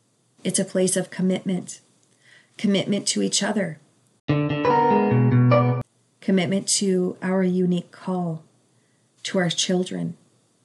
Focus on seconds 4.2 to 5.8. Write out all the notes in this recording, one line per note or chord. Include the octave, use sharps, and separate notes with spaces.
D3
D3
B4
B3 A#4
G#3
B2
B2
B3 D5